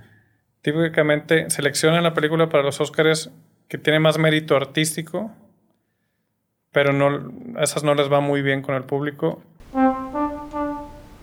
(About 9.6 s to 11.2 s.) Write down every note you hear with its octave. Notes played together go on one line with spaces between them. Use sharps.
C4
D4
D4